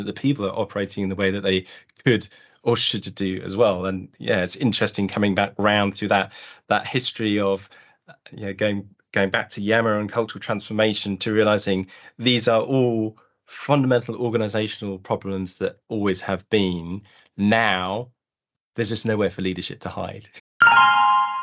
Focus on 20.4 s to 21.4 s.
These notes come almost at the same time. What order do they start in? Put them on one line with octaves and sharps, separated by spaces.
F6 A#5 G#5 C6